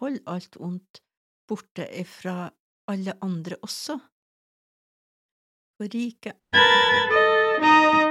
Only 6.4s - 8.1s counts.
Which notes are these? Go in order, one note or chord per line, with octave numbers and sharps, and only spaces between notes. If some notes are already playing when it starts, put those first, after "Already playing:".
A#4 B4 A5 B5 G#6 A6
A4 D#5
D#4 D#5 A#5 D#6